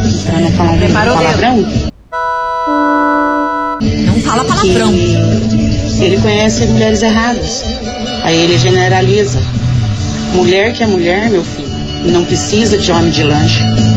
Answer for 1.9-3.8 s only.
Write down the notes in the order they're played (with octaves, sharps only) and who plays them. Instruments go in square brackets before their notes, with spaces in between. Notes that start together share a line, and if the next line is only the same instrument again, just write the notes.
[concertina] B4 E5
[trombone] D4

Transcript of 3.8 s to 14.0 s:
Não fala palavrão. ele conhece mulheres erradas. Aí ele generaliza. Mulher que é mulher, meu filho, não precisa de homem de lanche,